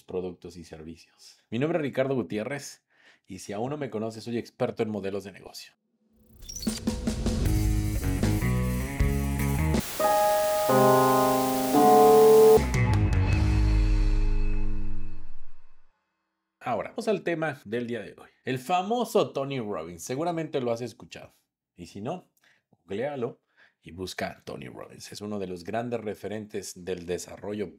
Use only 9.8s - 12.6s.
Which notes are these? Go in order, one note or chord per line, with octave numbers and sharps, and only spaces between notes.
D#5 G#5
C3 G#3 A5
D3 G#3 A3